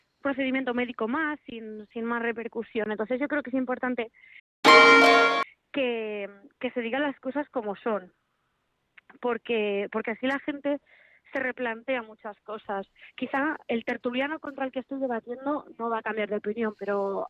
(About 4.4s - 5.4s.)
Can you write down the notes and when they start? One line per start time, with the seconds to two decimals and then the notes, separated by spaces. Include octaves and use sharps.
4.65 C#4 A#4 D#5 C6
5.02 C#5 D#5 F5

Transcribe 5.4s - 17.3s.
que, que se digan las cosas como son, porque, porque así la gente se replantea muchas cosas. Quizá el tertuliano contra el que estoy debatiendo no va a cambiar de opinión, pero